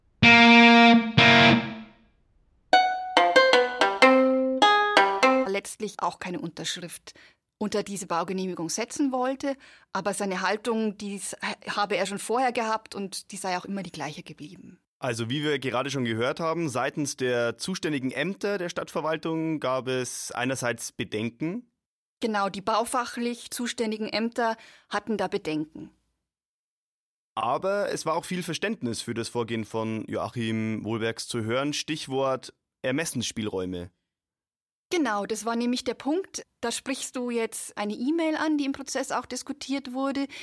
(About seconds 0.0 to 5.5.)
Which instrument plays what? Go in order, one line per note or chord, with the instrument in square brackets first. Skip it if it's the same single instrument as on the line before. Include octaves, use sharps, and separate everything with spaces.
[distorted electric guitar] A#3
A#3 E4
[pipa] F#5
F3
C5
B3
G3
C4
G#4
G3
C4